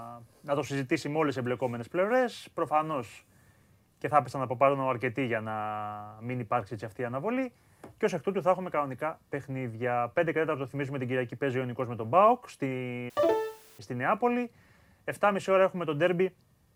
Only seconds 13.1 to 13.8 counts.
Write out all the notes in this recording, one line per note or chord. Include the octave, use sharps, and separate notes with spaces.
D5
E4
A4